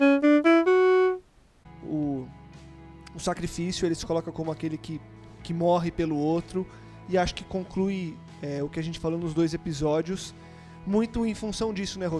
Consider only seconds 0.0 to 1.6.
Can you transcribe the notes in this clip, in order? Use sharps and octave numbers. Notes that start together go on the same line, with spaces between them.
C#4
D4
E4
F#4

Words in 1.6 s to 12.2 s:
o, o sacrifício, ele se coloca como aquele que, que morre pelo outro, e acho que conclui é, o que a gente falou nos dois episódios, muito em função disso, né, Rô?